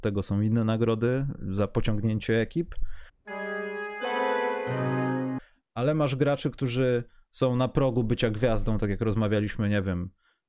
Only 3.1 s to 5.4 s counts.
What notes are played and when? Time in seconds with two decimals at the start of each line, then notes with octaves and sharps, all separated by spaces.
3.27 G3 G#3 G#4
4.01 A3 B3 C4 B4 C5 F#5
4.67 C3 F#3 D#4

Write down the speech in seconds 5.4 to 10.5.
ale masz graczy, którzy są na progu bycia gwiazdą, tak jak rozmawialiśmy, nie wiem,